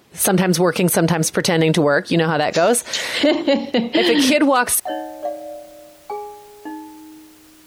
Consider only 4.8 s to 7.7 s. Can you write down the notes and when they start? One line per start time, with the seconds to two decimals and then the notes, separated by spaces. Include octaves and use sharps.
4.85 D#4 C#5 D#5 F#5
5.23 D5 F5
6.10 G#4 G#5
6.65 D#4